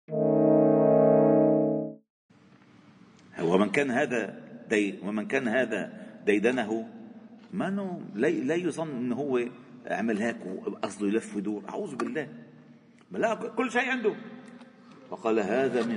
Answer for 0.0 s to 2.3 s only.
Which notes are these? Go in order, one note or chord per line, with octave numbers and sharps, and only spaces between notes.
D#3 A3 C#4 D#4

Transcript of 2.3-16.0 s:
ومن كان هذا دي ومن كان هذا ديدنه ما لا يظن إنه هو عمل هيك وقصده يلف ويدور. أعوذ بالله. لا كل شيء عنده. فقال هذا من